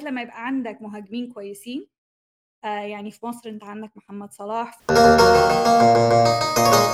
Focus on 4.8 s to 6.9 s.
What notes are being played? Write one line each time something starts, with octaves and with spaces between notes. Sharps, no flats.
D#2
A#3 A#4
D#2
F#3 A#3 A#4
D#3
D#3
A#3
A#2
A#2
A#2
D#4
D#4
A#2 D#5
C#5
G#3 D#4 D#5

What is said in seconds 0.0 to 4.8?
لما يبقى عندك مهاجمين كويسين يعني في مصر انت عندك محمد صلاح